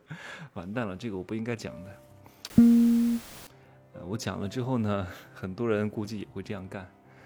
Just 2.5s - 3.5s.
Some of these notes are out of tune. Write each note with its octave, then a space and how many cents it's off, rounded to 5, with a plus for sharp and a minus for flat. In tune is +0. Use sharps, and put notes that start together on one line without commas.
A#3 +10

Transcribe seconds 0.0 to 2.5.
完蛋了，这个我不应该讲的。